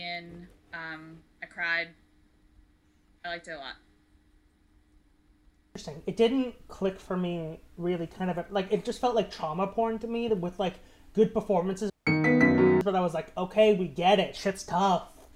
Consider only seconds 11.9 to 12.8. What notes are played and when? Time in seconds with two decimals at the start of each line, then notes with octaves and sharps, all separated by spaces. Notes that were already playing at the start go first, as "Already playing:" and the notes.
12.07 D#3 C#7
12.24 B3 B6
12.41 F#2 B6
12.58 F#3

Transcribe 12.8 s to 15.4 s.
but I was like, okay, we get it. Shit's tough.